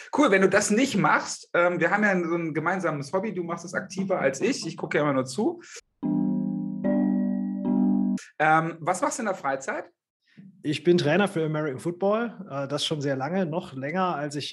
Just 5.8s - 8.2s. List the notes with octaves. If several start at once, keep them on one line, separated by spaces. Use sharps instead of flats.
E3 G3 B3 D4
G3 B3 D4 D5
G3 B3 D4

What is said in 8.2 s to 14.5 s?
Ähm, was machst du in der Freizeit? Ich bin Trainer für American Football, äh, das schon sehr lange, noch länger, als ich